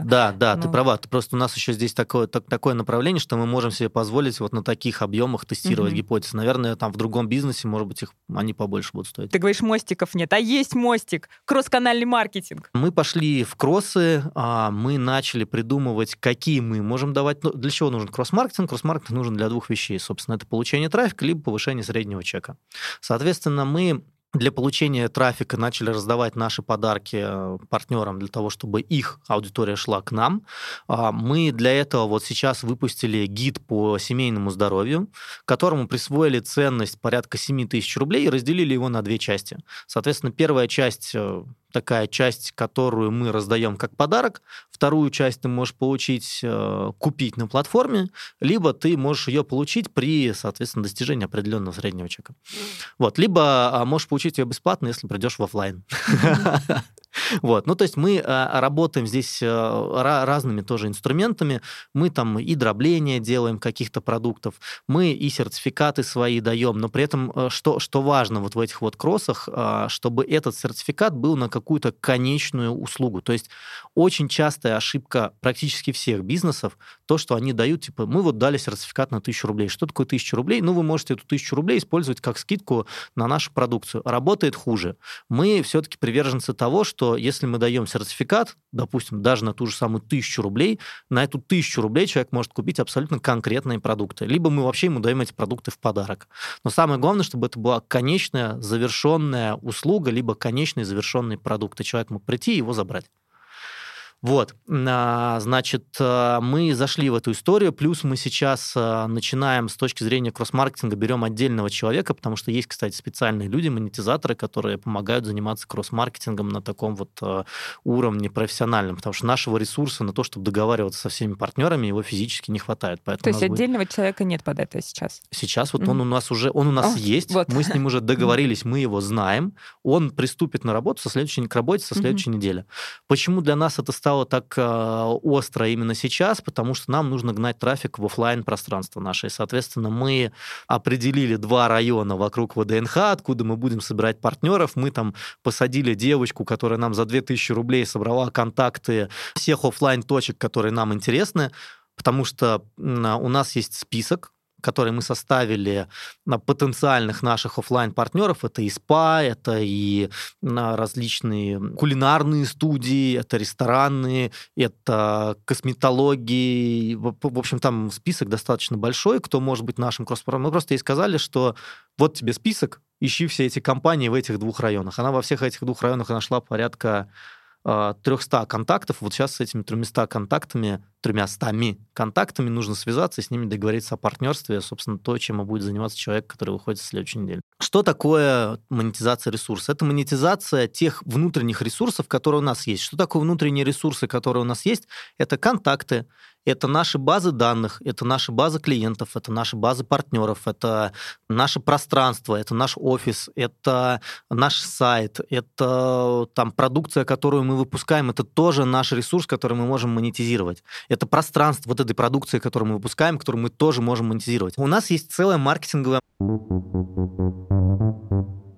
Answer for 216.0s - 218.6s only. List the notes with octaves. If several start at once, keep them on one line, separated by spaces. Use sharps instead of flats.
G2
A2
F#2
F#2
F#2
F#2
G2
F#2
G2
A2
G2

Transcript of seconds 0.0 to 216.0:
Да, да, ты Ну. права. Ты Просто у нас еще здесь такое, так- такое направление, что мы можем себе позволить вот на таких объемах тестировать Мгм. гипотезы. Наверное, там в другом бизнесе, может быть, их они побольше будут стоить. Ты говоришь, мостиков нет, а есть мостик, кросс-канальный маркетинг. Мы пошли в кроссы, а, мы начали придумывать, какие мы можем давать. Ну, для чего нужен кросс-маркетинг? Кросс-маркетинг нужен для двух вещей. Собственно, это получение трафика, либо повышение среднего чека. Соответственно, мы для получения трафика начали раздавать наши подарки э, партнерам для того, чтобы их аудитория шла к нам. А, Мы для этого вот сейчас выпустили гид по семейному здоровью, которому присвоили ценность порядка 7 тысяч рублей и разделили его на две части. Соответственно, первая часть э, такая часть, которую мы раздаем как подарок. Вторую часть ты можешь получить, э, купить на платформе, либо ты можешь ее получить при, соответственно, достижении определенного среднего чека. Вот. Либо а, можешь получить ее бесплатно, если придешь в офлайн. Вот, ну то есть мы э, работаем здесь ра- разными тоже инструментами. Мы там и дробление делаем каких-то продуктов, мы и сертификаты свои даем, но при этом э, что, что важно вот в этих вот кроссах, э, чтобы этот сертификат был на какую-то конечную услугу. То есть очень частая ошибка практически всех бизнесов, то, что они дают, типа, мы вот дали сертификат на тысячу рублей. Что такое тысяча рублей? Ну, вы можете эту тысячу рублей использовать как скидку на нашу продукцию. Работает хуже. Мы все-таки приверженцы того, что если мы даем сертификат, допустим, даже на ту же самую тысячу рублей, на эту тысячу рублей человек может купить абсолютно конкретные продукты. Либо мы вообще ему даем эти продукты в подарок. Но самое главное, чтобы это была конечная, завершенная услуга, либо конечный завершенный продукт, и человек мог прийти и его забрать. Вот, а, значит, а, мы зашли в эту историю, плюс мы сейчас а, начинаем с точки зрения кросс-маркетинга, берем отдельного человека, потому что есть, кстати, специальные люди, монетизаторы, которые помогают заниматься кросс-маркетингом на таком вот а, уровне профессиональном, потому что нашего ресурса на то, чтобы договариваться со всеми партнерами, его физически не хватает. Поэтому То есть нас будет- отдельного человека нет под это сейчас. Сейчас вот Мгм. он у нас уже, он у нас А, есть, вот. мы с ним уже договорились, мы его знаем, он приступит на работу со следующей, к работе со следующей недели. Почему для нас это стало так э, остро именно сейчас? Потому что нам нужно гнать трафик в офлайн пространство наше. И, соответственно, мы определили два района вокруг ВДНХ, откуда мы будем собирать партнеров. Мы там посадили девочку, которая нам за 2000 рублей собрала контакты всех офлайн точек которые нам интересны, потому что у нас есть список который мы составили на потенциальных наших офлайн партнеров это и спа, это и на различные кулинарные студии, это рестораны, это косметологии. В общем, там список достаточно большой, кто может быть нашим кросс Мы просто ей сказали, что вот тебе список, ищи все эти компании в этих двух районах. Она во всех этих двух районах нашла порядка 300 контактов. Вот сейчас с этими 300 контактами тремя стами контактами, нужно связаться и с ними договориться о партнерстве, собственно, то, чем будет заниматься человек, который выходит в следующей неделе. Что такое монетизация ресурса? Это монетизация тех внутренних ресурсов, которые у нас есть. Что такое внутренние ресурсы, которые у нас есть? Это контакты, это наши базы данных, это наши базы клиентов, это наши базы партнеров, это наше пространство, это наш офис, это наш сайт, это там продукция, которую мы выпускаем, это тоже наш ресурс, который мы можем монетизировать. Это пространство вот этой продукции, которую мы выпускаем, которую мы тоже можем монетизировать. У нас есть целая маркетинговая